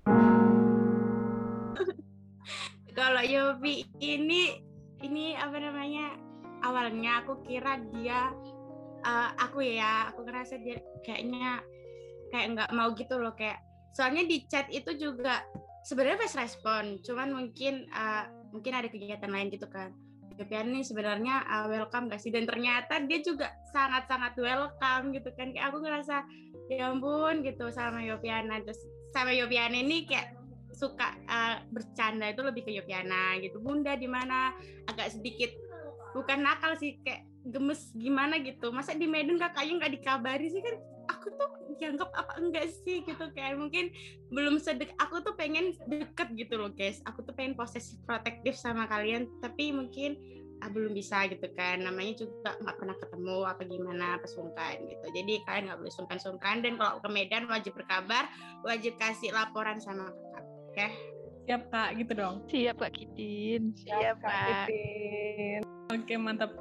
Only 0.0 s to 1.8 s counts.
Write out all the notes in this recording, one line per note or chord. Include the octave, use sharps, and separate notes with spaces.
A#2 F#3 G#3 A#3